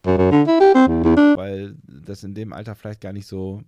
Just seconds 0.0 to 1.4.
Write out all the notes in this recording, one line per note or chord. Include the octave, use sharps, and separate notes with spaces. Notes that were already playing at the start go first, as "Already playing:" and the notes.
F#2
F#2
D3
E4
G4
C4
E2
E2
D4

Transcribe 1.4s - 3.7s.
weil das in dem Alter vielleicht gar nicht so